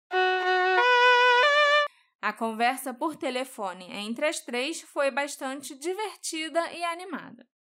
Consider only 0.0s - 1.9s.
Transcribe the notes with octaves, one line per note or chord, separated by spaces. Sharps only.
F#4
F#4
B4
D5